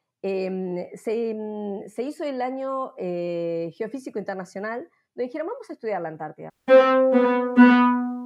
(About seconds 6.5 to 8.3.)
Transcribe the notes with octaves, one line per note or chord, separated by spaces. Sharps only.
C4
B3
B3